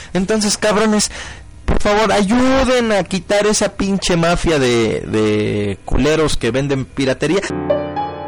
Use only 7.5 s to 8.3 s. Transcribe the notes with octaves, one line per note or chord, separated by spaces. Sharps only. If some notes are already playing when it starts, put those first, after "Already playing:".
Already playing: F2 D3 F#3
D5
G#5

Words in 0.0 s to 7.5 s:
Entonces, cabrones, por favor, ayuden a quitar esa pinche mafia de, de culeros que venden piratería.